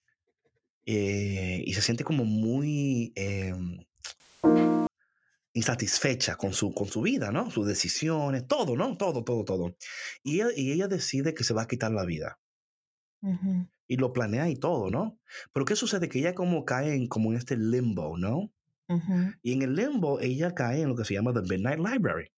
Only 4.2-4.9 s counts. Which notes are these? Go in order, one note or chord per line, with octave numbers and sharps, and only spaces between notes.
F3 A#3 D#4 F4